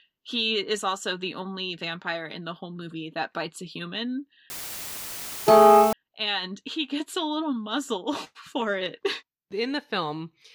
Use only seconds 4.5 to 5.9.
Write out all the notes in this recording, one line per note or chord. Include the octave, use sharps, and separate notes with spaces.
A3 G#4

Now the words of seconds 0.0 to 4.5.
he is also the only vampire in the whole movie that bites a human